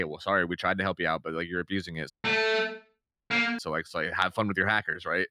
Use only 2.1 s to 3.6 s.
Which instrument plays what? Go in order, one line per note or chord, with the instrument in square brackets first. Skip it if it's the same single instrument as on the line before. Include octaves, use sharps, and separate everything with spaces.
[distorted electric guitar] A3
A#3